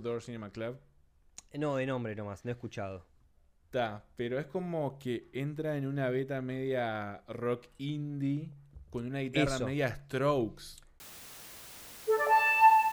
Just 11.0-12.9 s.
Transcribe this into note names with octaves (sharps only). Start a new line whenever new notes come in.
A4
D5
A5